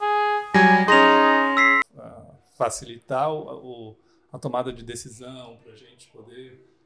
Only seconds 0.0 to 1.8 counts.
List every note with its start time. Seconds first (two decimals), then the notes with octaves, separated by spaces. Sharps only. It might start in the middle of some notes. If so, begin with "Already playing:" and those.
0.02 G#4
0.54 F#3 G3 G#5 A#6
0.88 C#4 D#4 G#4 C6 A#6 F7
1.57 E6 B6 C7